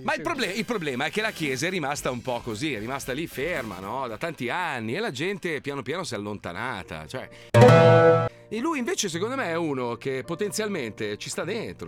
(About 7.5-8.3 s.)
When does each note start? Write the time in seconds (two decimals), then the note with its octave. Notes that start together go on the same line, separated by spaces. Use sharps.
7.54 A#2
7.61 B3
7.68 E3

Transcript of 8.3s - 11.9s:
e lui invece, secondo me, è uno che potenzialmente ci sta dentro.